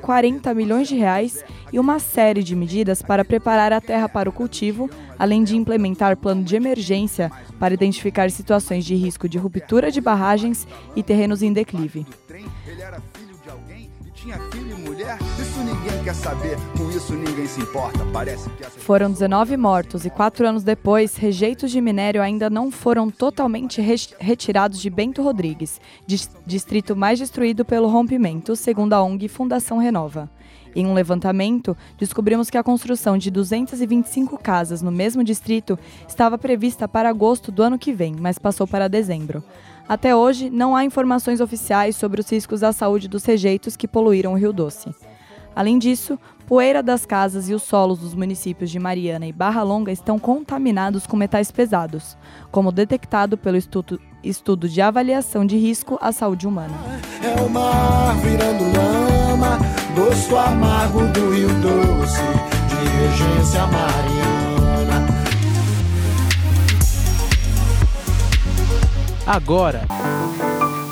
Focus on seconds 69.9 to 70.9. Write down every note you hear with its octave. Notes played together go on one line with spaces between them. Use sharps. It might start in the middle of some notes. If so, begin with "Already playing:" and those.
Already playing: G2 G5 A5
D3 B3
E3
B3 D4 A4
D3 D6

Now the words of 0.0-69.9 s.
40 milhões de reais e uma série de medidas para preparar a terra para o cultivo, além de implementar plano de emergência para identificar situações de risco de ruptura de barragens e terrenos em declive tinha filho e mulher? Ninguém quer saber, com isso ninguém se importa. Parece que. Foram 19 mortos e quatro anos depois, rejeitos de minério ainda não foram totalmente re retirados de Bento Rodrigues, distrito mais destruído pelo rompimento, segundo a ONG Fundação Renova. Em um levantamento, descobrimos que a construção de 225 casas no mesmo distrito estava prevista para agosto do ano que vem, mas passou para dezembro. Até hoje, não há informações oficiais sobre os riscos à saúde dos rejeitos que poluíram o Rio Doce. Além disso, poeira das casas e os solos dos municípios de Mariana e Barra Longa estão contaminados com metais pesados, como detectado pelo Estudo, estudo de Avaliação de Risco à Saúde Humana. É o mar virando lama, gosto amargo do Rio Doce, de regência mariana. Agora,